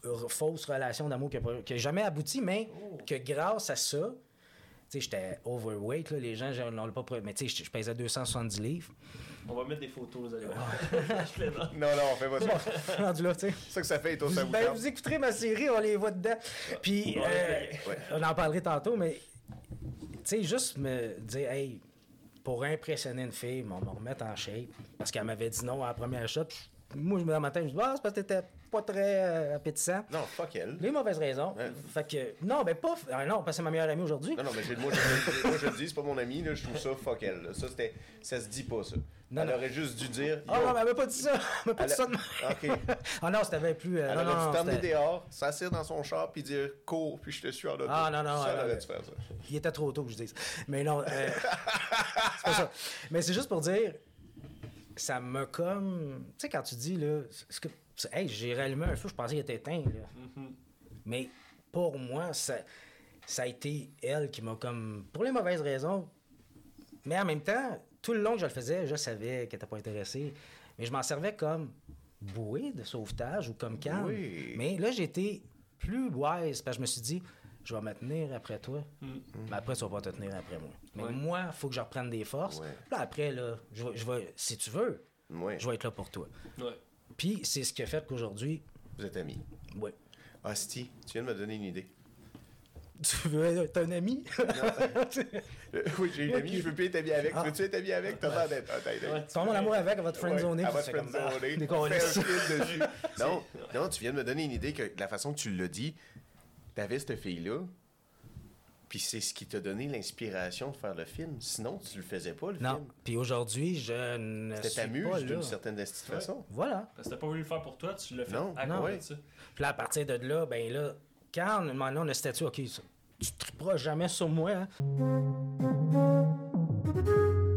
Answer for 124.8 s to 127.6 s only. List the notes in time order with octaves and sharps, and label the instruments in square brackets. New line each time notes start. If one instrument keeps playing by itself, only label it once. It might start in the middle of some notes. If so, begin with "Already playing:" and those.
Already playing: [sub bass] C#3
[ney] C4
[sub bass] C3 [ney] C4
[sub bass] C#3
D#3
[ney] C#4
[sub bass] E3
G#2
[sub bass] F#2 [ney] D#4
[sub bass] F#2 [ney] F#4
[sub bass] E2
[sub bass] F#2 [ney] G#4
[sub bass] F#2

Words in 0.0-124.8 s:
fausse relation d'amour qui n'a jamais abouti, mais Oh. que grâce à ça, tu sais, j'étais overweight, là, les gens n'ont pas... Mais tu sais, je pesais 270 livres. On va mettre des photos, vous allez voir. Non, non, on fait pas ça. Bon, rendu là, tu sais. C'est ça que ça fait, toi, ça vous Ben, vous écouterez ma série, on les voit dedans. Puis, Ouais, euh, ouais. on en parlerait tantôt, mais, tu sais, juste me dire, hey, pour impressionner une fille, on me remettre en shape, parce qu'elle m'avait dit non à la première shot. Moi, je me dans ma tête, je dis, ah, c'est parce que t'étais pas très euh, appétissant. Non, fuck elle. Les mauvaises raisons. Ouais. Fait que, non, ben pas. ah, non, parce que c'est ma meilleure amie aujourd'hui. Non, non, mais j'ai- moi, je, moi, je le dis, c'est pas mon ami, là, je trouve ça fuck elle. là. Ça, c'était, ça se dit pas, ça. Non, elle non. aurait juste dû dire. Ah yo, non, mais elle m'a pas dit ça. Elle m'a pas dit ça de même. Ok. ah non, c'était plus. euh, Elle non, aurait non, dû t'emmener dehors, s'asseoir dans son char, puis dire cours, puis je te suis en auto. Ah, non, non, Ça, elle aurait dû faire ça. Il était trop tôt que je dise. Mais non, euh, c'est pas ça. Mais c'est juste pour dire, ça m'a comme. Tu sais, quand tu dis, là, que, hey, j'ai rallumé un feu, je pensais qu'il était éteint, là. Mais pour moi, ça, ça a été elle qui m'a comme. Pour les mauvaises raisons. Mais en même temps, tout le long que je le faisais, je savais qu'elle n'était pas intéressée. Mais je m'en servais comme bouée de sauvetage ou comme canne. Oui. Mais là, j'étais plus wise parce que je me suis dit, je vais me tenir après toi. Mais après, tu vas pas te tenir après moi. Mais Ouais. moi, il faut que je reprenne des forces. Ouais. Là, après, là, je vais, je vais- si tu veux, Ouais. je vais être là pour toi. Ouais. Puis c'est ce qui a fait qu'aujourd'hui, Vous êtes amis. ouais. Hostie, tu viens de me donner une idée. Tu veux être un ami? Oui, j'ai une amie, je veux plus être ami avec. Ah. Veux-tu être ami avec? T'as l'air d'être. Ah, en amour avec, elle va te friendzoner. Elle va fais te comme, ah, friendzoner. un film dessus. Non, non, tu viens de me donner une idée que la façon que tu l'as dit, t'avais cette fille-là, Puis c'est ce qui t'a donné l'inspiration de faire le film. Sinon, tu le faisais pas, le Non. film. Puis aujourd'hui, je ne C'était t'amuse là. d'une certaine Ouais. façon. Voilà. Parce que t'as pas voulu le faire pour toi, tu l'as fait Non, à non. Ouais. Puis là, à partir de là, ben là, quand on, maintenant, on a statut, OK, ça, tu triperas jamais sur moi, hein?